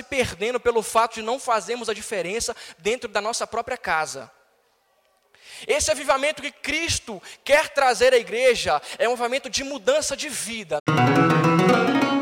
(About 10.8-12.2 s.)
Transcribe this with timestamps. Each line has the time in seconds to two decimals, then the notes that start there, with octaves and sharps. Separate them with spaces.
10.88 D#3
10.97 B2
11.07 C#3
11.15 E3
11.30 D#3
11.44 E3
11.59 F#3
11.69 B3
11.73 A#3
11.87 C#4
11.95 D#4
12.02 C#4